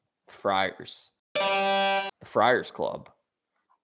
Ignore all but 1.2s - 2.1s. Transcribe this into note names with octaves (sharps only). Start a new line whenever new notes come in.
G4 D5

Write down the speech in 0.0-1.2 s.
Friars.